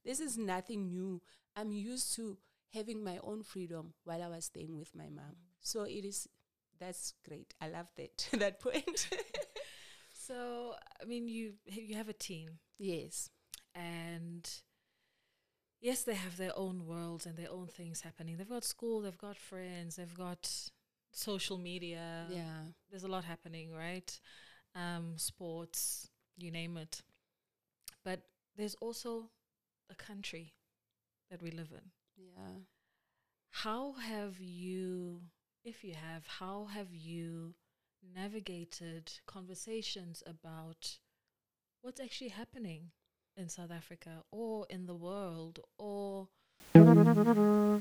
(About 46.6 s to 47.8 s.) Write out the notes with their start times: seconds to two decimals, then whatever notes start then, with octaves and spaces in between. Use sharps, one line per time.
46.75 E3 G#3
46.85 A#3
46.95 G#3
47.04 A#3
47.15 G#3
47.24 A#3
47.34 G#3